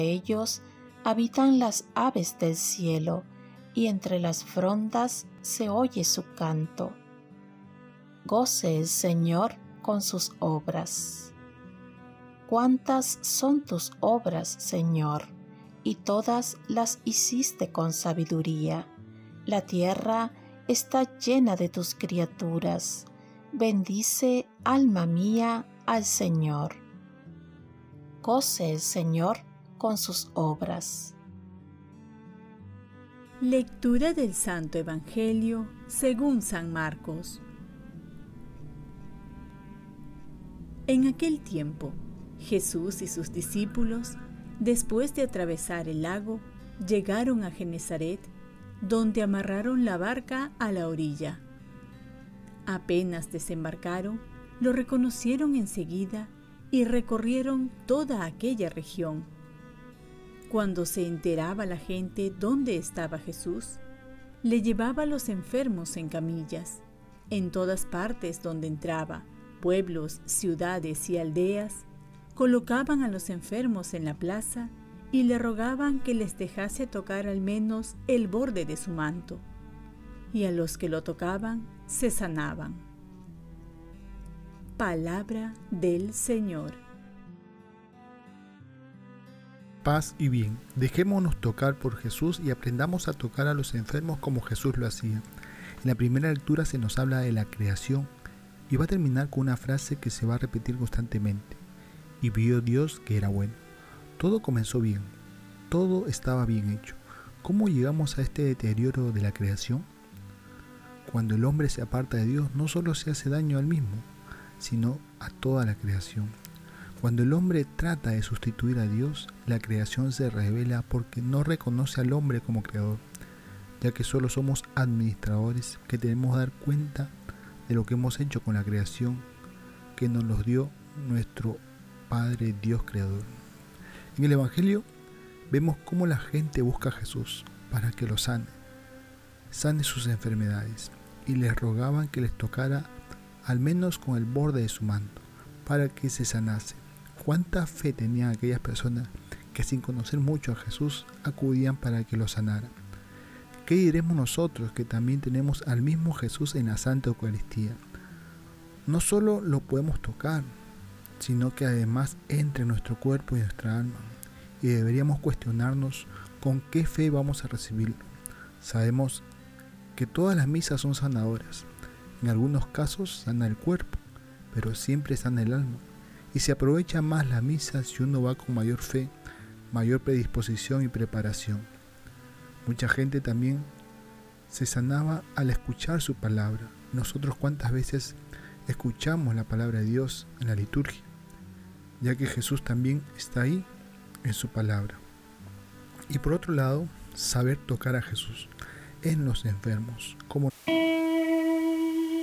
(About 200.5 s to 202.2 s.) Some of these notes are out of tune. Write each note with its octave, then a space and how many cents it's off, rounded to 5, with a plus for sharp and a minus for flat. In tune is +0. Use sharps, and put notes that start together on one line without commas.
E4 -25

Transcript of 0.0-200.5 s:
ellos habitan las aves del cielo y entre las frondas se oye su canto. Goce el Señor con sus obras. ¿Cuántas son tus obras, Señor? Y todas las hiciste con sabiduría. La tierra está llena de tus criaturas. Bendice, alma mía, al Señor. Goce el Señor con sus obras. Lectura del Santo Evangelio según San Marcos. En aquel tiempo, Jesús y sus discípulos Después de atravesar el lago, llegaron a Genezaret, donde amarraron la barca a la orilla. Apenas desembarcaron, lo reconocieron enseguida y recorrieron toda aquella región. Cuando se enteraba la gente dónde estaba Jesús, le llevaba a los enfermos en camillas. En todas partes donde entraba, pueblos, ciudades y aldeas, colocaban a los enfermos en la plaza y le rogaban que les dejase tocar al menos el borde de su manto. Y a los que lo tocaban se sanaban. Palabra del Señor. Paz y bien, dejémonos tocar por Jesús y aprendamos a tocar a los enfermos como Jesús lo hacía. En la primera lectura se nos habla de la creación y va a terminar con una frase que se va a repetir constantemente. Y vio Dios que era bueno. Todo comenzó bien, todo estaba bien hecho. ¿Cómo llegamos a este deterioro de la creación? Cuando el hombre se aparta de Dios, no solo se hace daño al mismo, sino a toda la creación. Cuando el hombre trata de sustituir a Dios, la creación se revela porque no reconoce al hombre como creador, ya que solo somos administradores que tenemos que dar cuenta de lo que hemos hecho con la creación que nos los dio nuestro Padre Dios Creador. En el Evangelio vemos cómo la gente busca a Jesús para que lo sane, sane sus enfermedades, y les rogaban que les tocara al menos con el borde de su manto, para que se sanase. ¿Cuánta fe tenían aquellas personas que sin conocer mucho a Jesús acudían para que lo sanara? ¿Qué diremos nosotros que también tenemos al mismo Jesús en la Santa Eucaristía? No solo lo podemos tocar, sino que además entre en nuestro cuerpo y nuestra alma. Y deberíamos cuestionarnos con qué fe vamos a recibirlo. Sabemos que todas las misas son sanadoras. En algunos casos sana el cuerpo, pero siempre sana el alma. Y se aprovecha más la misa si uno va con mayor fe, mayor predisposición y preparación. Mucha gente también se sanaba al escuchar su palabra. Nosotros cuántas veces escuchamos la palabra de Dios en la liturgia ya que Jesús también está ahí en su palabra. Y por otro lado, saber tocar a Jesús en los enfermos, como